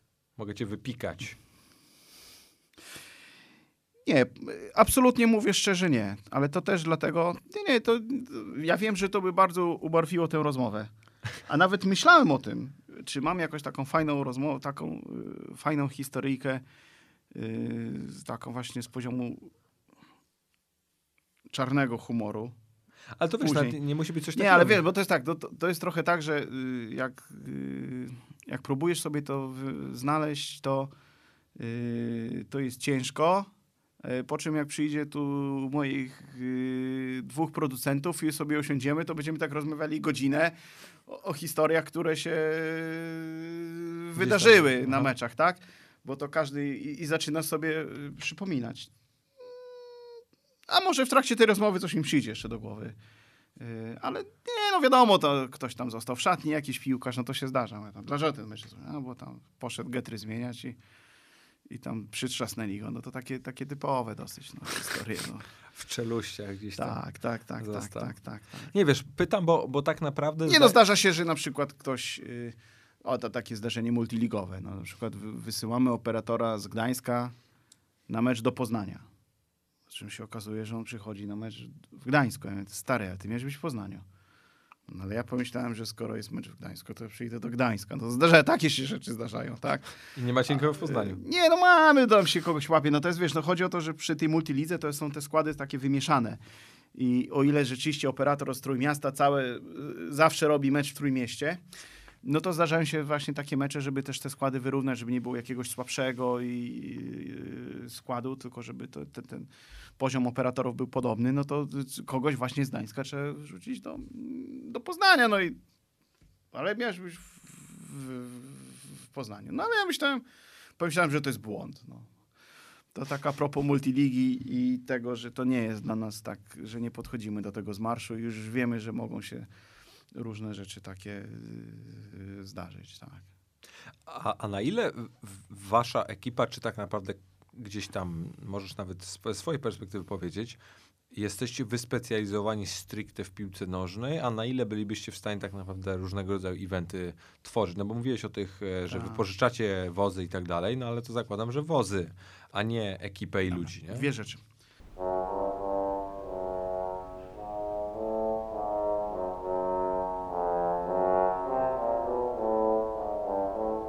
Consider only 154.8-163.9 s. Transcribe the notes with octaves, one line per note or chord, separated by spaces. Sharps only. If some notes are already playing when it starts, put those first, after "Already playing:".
F#2
G2
G2
F#2
G#2
A2
G#2
F#2
F#2
F2
F#2
C3
A#2
B2
A2
G#2
G2
A2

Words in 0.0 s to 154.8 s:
Mogę cię wypikać. Nie, absolutnie mówię szczerze nie, ale to też dlatego, nie, nie, to ja wiem, że to by bardzo ubarwiło tę rozmowę. A nawet myślałem o tym, czy mam jakąś taką fajną rozmowę, taką y, fajną historyjkę, y, taką właśnie z poziomu czarnego humoru. Ale to wiesz, nawet nie musi być coś Nie, takiego. ale wiesz, bo to jest tak, to, to jest trochę tak, że y, jak, y, jak próbujesz sobie to w- znaleźć, to, y, to jest ciężko. Y, Po czym jak przyjdzie tu moich y, dwóch producentów i sobie usiądziemy, to będziemy tak rozmawiali godzinę o, o historiach, które się wydarzyły na aha. meczach, tak? Bo to każdy i, i zaczyna sobie y, przypominać. A może w trakcie tej rozmowy coś im przyjdzie jeszcze do głowy. Yy, Ale nie, no wiadomo, to ktoś tam został w szatni, jakiś piłkarz, no to się zdarza. Ja tam, Dlaczego ten mecz? No bo tam poszedł getry zmieniać i, i tam przytrzasnęli go. No to takie, takie typowe dosyć no, historie. No. W czeluściach gdzieś tam. Tak, tak, tak, tak, tak, tak, tak. Nie wiesz, pytam, bo, bo tak naprawdę... Nie no, zdarza się, że na przykład ktoś, yy, o to takie zdarzenie multiligowe, no, na przykład wy- wysyłamy operatora z Gdańska na mecz do Poznania. Czym się okazuje, że on przychodzi na mecz w Gdańsku. Ja mówię, stary, ale ty miałeś być w Poznaniu. No ale ja pomyślałem, że skoro jest mecz w Gdańsku, to przyjdę do Gdańska. No zdarza, takie się rzeczy zdarzają, tak? I nie macie nikogo w Poznaniu. Nie, no mamy, tam się kogoś łapie. No to jest, wiesz, no chodzi o to, że przy tej multilidze to są te składy takie wymieszane. I o ile rzeczywiście operator z Trójmiasta całe y, zawsze robi mecz w Trójmieście, no to zdarzają się właśnie takie mecze, żeby też te składy wyrównać, żeby nie było jakiegoś słabszego i, y, składu, tylko żeby to, ten, ten poziom operatorów był podobny, no to y, kogoś właśnie z Gdańska trzeba wrzucić do, do Poznania, no i ale miałeś być w, w, w Poznaniu. No ale ja myślałem, pomyślałem, że to jest błąd. No. To tak a propos multiligi i tego, że to nie jest dla nas tak, że nie podchodzimy do tego z marszu. Już wiemy, że mogą się różne rzeczy takie yy, zdarzyć. Tak. A, a na ile wasza ekipa, czy tak naprawdę gdzieś tam, możesz nawet z ze swojej perspektywy powiedzieć, jesteście wyspecjalizowani stricte w piłce nożnej, a na ile bylibyście w stanie tak naprawdę różnego rodzaju eventy tworzyć? No bo mówiłeś o tych, e, że Tak. wypożyczacie wozy i tak dalej, no ale to zakładam, że wozy, a nie ekipę i ludzi, nie? Dwie rzeczy.